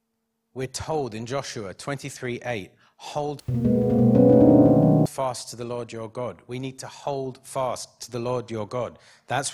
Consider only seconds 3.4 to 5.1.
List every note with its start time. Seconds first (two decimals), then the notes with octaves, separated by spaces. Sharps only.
3.48 B2
3.54 A#3
3.65 G#3 B3
3.81 G#3
3.90 A#3 C4
3.99 B2
4.15 F#3 B3 C#4
4.29 A3 D#4
4.40 C4 D4
4.49 D#3
4.65 D#3
4.82 F#3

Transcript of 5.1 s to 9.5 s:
fast to the Lord your God. We need to hold fast to the Lord your God. That's